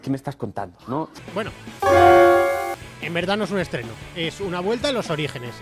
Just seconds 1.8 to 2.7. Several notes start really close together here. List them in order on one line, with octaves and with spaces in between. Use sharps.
G4 C#5 F4 F5 F#5